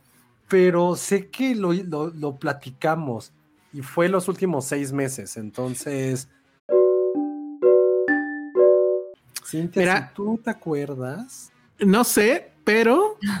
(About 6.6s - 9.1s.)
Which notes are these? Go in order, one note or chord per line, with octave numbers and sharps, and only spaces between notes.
F#4 B4 D5
D4
F#4 B4 D5
D4 A6
F#4 B4 D5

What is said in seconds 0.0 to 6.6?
Pero sé que lo, lo, lo platicamos y fue los últimos seis meses. Entonces,